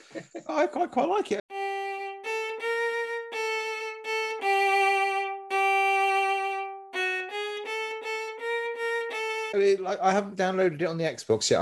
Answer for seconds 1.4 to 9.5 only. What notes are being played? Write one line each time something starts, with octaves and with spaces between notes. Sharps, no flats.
G4
A4
A#4
A4
A4
G4
G4
F#4
G#4
A4
A4
A#4
A#4
A4